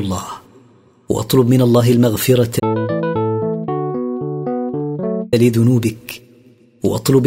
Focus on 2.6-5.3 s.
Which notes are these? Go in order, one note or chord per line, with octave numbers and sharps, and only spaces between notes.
A2 A4
B4
E3 A3 D5
B4
A2 A4
E3 A3
D3 F#4
B3
D3
B3
D3
F#3 A3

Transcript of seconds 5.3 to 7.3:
لذنوبك واطلب